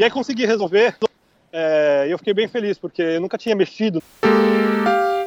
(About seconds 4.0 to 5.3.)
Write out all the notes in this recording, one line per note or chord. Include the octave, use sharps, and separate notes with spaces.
G#3 A#3 G4 A4
G4 F5